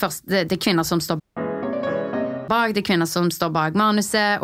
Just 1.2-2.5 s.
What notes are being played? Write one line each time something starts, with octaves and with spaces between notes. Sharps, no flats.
E3 G#3 C#4
C3 C#5
D5
E3 G#3 C#4 C#5
C3 D#5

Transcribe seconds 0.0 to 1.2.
første, det, det, er kvinner som står